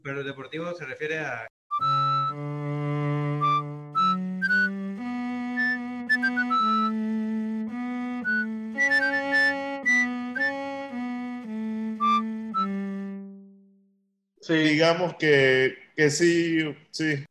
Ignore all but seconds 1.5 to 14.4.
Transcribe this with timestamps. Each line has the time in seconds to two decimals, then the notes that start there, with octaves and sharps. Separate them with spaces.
1.71 D6
1.81 C#3 E6
2.34 D3
3.41 D6
3.95 F#3 E6
4.42 G6
4.49 G3 F#6
5.03 B3
5.57 A6
6.10 B3 A6
6.23 G6
6.37 F#6
6.50 E6
6.64 A3
7.71 B3
8.25 A3 F#6
8.78 C#4 B6
8.90 A6
9.01 G6
9.12 A6
9.32 A6
9.86 B3 B6
10.36 G6
10.39 C#4 A6
10.93 B3
11.47 A3
12.00 A3 D6
12.54 G3 E6